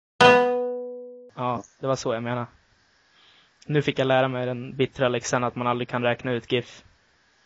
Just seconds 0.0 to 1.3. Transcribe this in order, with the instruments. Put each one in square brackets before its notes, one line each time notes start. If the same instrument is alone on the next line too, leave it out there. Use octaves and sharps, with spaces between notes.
[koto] B3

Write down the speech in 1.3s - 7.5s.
Ja, det var så jag menade. Nu fick jag lära mig den bittra läxan att man aldrig kan räkna ut GIF.